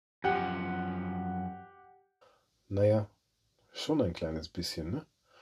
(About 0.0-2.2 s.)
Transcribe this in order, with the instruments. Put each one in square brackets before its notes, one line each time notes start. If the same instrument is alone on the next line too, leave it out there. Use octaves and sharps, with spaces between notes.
[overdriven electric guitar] F#2 F3 [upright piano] G4 F#5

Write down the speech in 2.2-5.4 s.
Naja, schon ein kleines bisschen, ne?